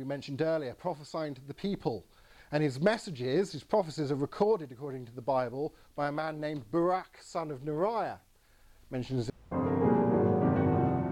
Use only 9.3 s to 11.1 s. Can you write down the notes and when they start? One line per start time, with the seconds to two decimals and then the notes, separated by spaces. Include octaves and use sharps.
9.51 G1 F2 C3 C5
9.66 A#4
9.81 B1 A#2 G3 A#3 G#4
10.11 G#1 G#2 D#3 F#3
10.41 F#1 E2 C3 D#3 G4
10.56 F#4
10.71 C2 C3 F3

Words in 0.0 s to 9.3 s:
we mentioned earlier, prophesying to the people and his messages, his prophecies, are recorded according to the Bible by a man named Baruch, son of Neriah. Mentions